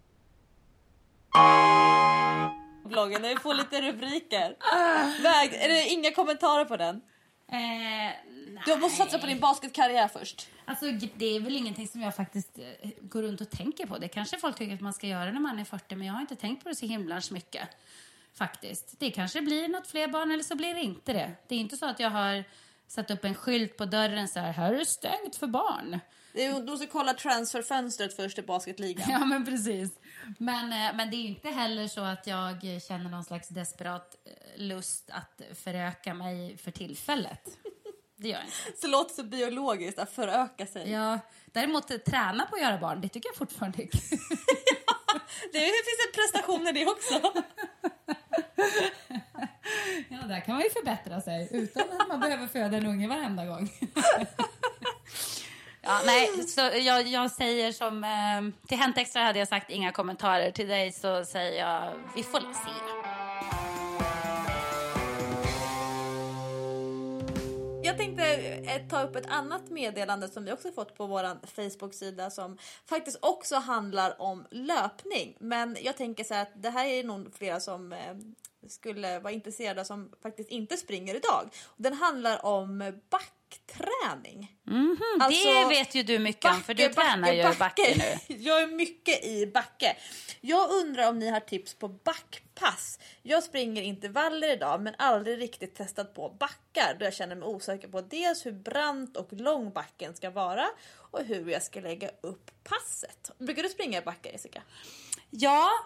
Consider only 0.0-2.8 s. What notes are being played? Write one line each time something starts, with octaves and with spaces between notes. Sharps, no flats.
D#2 G#5 C6 C#6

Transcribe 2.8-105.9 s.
bloggen när vi får lite rubriker. Väg, är det inga kommentarer på den? Eh. Du måste satsa på din basketkarriär först. Alltså, det är väl ingenting som jag faktiskt eh, går runt och tänker på. Det kanske folk tycker att man ska göra när man är 40, men jag har inte tänkt på det så himla mycket. Faktiskt. Det kanske blir något fler barn eller så blir det inte det. Det är inte så att jag har satt upp en skylt på dörren så här, här är det stängt för barn. Du måste kolla transferfönstret först i basketligan. Ja, men precis. Men, eh, men det är inte heller så att jag känner någon slags desperat eh, lust att föröka mig för tillfället. Det gör jag inte. Så det låter så biologiskt att föröka sig. Ja, däremot eh, träna på att göra barn, det tycker jag fortfarande är kul. Det finns en prestation i det också. Ja, där kan man ju förbättra sig utan att man behöver föda en unge varenda gång. Ja, nej, så jag, jag säger som... Eh, till Hänt Extra hade jag sagt inga kommentarer. Till dig så säger jag vi får se. Tänkte eh, ta upp ett annat meddelande som vi också fått på vår Facebook-sida som faktiskt också handlar om löpning. Men jag tänker så här att det här är nog flera som eh, skulle vara intresserade som faktiskt inte springer idag. Den handlar om backträning. Alltså, det vet ju du mycket om, för du tränar ju backe nu. Jag är mycket i backe. Jag undrar om ni har tips på backpass. Jag springer intervaller idag men aldrig riktigt testat på backar då jag känner mig osäker på dels hur brant och lång backen ska vara och hur jag ska lägga upp passet. Brukar du springa i backar Jessica? Ja,